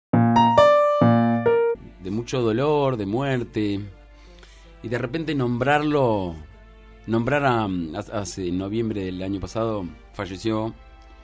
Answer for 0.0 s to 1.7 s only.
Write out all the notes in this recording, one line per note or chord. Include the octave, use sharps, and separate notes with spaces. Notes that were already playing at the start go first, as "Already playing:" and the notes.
A#2
A#5
D5
A#2
A#4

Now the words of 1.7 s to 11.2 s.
de mucho dolor, de muerte. Y de repente nombrarlo, nombrar a, hace noviembre del año pasado, falleció